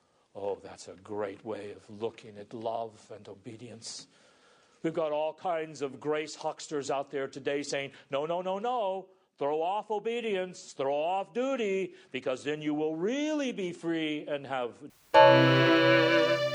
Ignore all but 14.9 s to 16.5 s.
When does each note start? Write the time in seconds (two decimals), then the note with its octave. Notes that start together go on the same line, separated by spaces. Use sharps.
15.14 C3 E3 E4 C#5 D#5 A5
15.83 D5